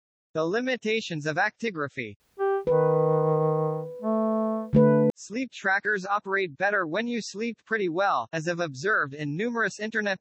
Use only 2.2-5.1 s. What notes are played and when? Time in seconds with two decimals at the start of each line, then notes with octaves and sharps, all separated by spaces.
2.39 G4
2.67 D#3 B4
4.02 A3
4.73 D3 A3 B4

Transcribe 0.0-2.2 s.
The limitations of actigraphy.